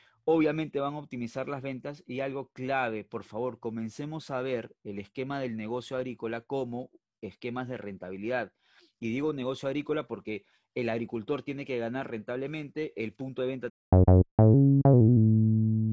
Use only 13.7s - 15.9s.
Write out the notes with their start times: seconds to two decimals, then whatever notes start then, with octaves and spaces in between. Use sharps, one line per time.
13.92 F#2
14.07 F#2
14.39 A2
14.54 C#3
14.85 C#3
14.93 B2
15.01 A2
15.08 B2
15.16 A2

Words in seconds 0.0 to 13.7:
Obviamente van a optimizar las ventas y algo clave, por favor, comencemos a ver el esquema del negocio agrícola como esquemas de rentabilidad. Y digo negocio agrícola porque el agricultor tiene que ganar rentablemente, el punto de venta